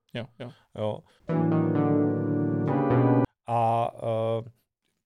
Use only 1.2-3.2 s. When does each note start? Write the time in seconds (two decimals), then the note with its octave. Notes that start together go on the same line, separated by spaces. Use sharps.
1.29 A2 E3 F#3 A#3 D4
1.52 D#3
1.75 D3
2.67 C#3 A#3 D4 G4 B4
2.90 B2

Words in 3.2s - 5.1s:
a uh,